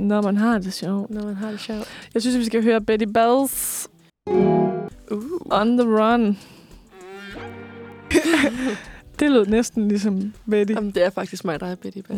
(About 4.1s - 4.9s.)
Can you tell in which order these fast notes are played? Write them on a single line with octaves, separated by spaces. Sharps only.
G#4 F#4 A#3 G3 E3